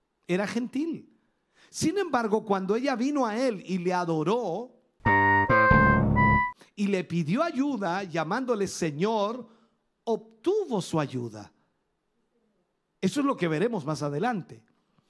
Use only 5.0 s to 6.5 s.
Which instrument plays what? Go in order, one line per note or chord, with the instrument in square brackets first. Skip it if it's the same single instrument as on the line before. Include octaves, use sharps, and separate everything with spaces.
[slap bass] G2 [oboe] A#5
[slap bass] A2 [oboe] C5
[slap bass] D1 C#2
[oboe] B5